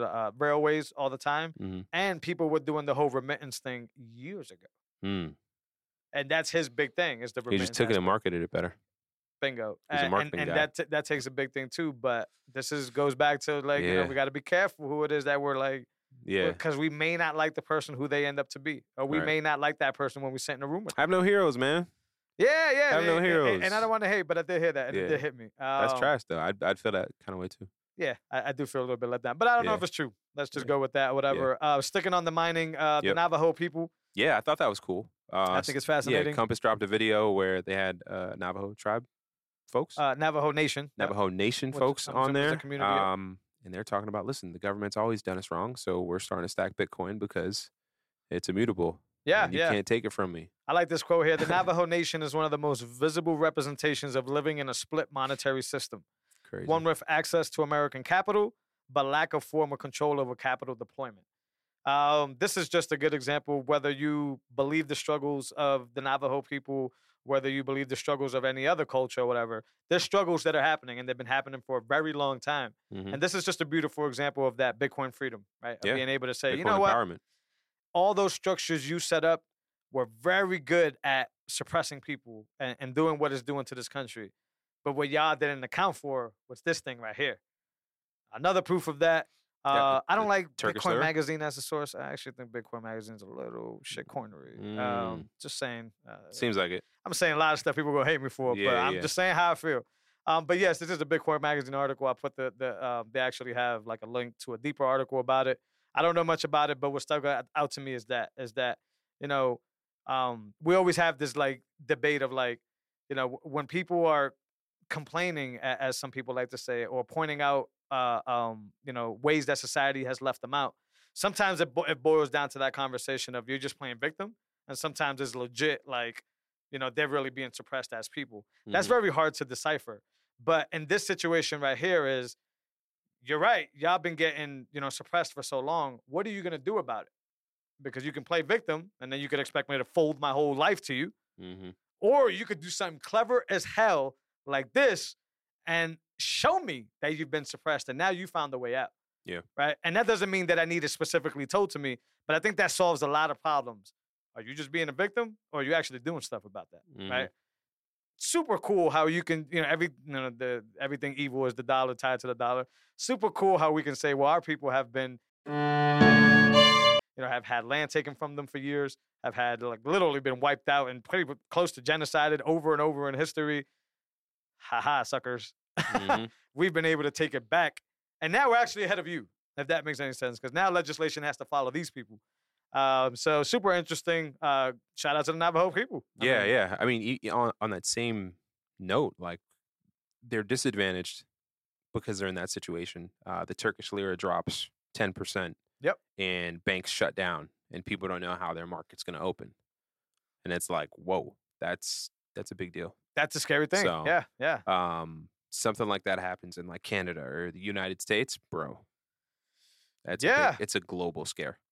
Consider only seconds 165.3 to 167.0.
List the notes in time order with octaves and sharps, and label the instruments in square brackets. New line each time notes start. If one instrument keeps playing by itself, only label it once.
[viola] D3
[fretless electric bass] A#1 A#2 A3 [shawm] C#5
[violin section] D5 [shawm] C6